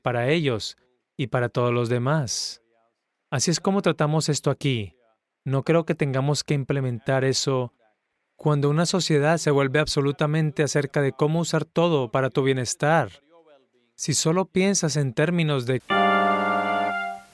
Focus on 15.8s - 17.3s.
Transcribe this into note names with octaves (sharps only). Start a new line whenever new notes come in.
G#2 G3 G#3 D4 D5 F5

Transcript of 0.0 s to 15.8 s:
para ellos y para todos los demás. Así es como tratamos esto aquí. No creo que tengamos que implementar eso cuando una sociedad se vuelve absolutamente acerca de cómo usar todo para tu bienestar. Si solo piensas en términos de